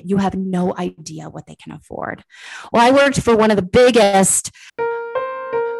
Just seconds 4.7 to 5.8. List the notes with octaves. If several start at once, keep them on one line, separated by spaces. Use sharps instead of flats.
A#4
C5
A#4